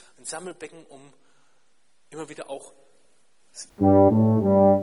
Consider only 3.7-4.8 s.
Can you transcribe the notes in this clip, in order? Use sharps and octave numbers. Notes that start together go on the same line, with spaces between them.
G2 G3
A2 A3
G2 G3